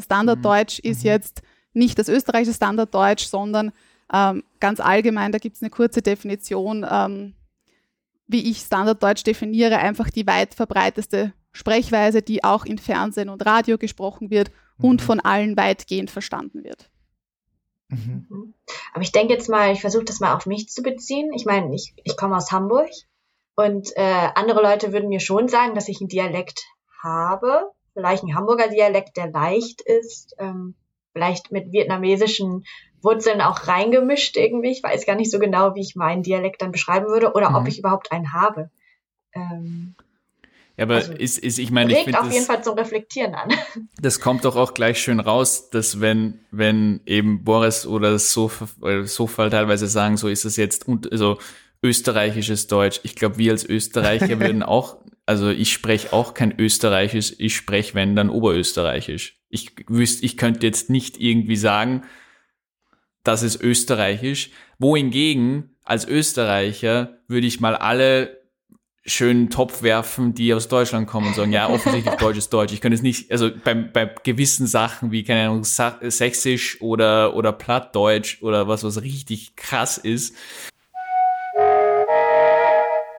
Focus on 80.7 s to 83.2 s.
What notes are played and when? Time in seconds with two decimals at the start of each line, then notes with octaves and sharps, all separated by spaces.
80.95 F#5
81.54 G#4 D#5 F5 F#5
82.06 A#4 D#5 E5 G#5